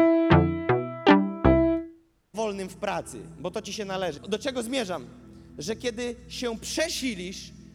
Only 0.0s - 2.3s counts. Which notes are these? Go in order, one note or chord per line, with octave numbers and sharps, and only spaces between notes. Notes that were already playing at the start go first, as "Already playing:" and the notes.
Already playing: E4
F2 D3 F3
B2
G3 D4 G4
C2 E4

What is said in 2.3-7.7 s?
wolnym w pracy, bo to ci się należy. Do czego zmierzam? Że kiedy się przesilisz,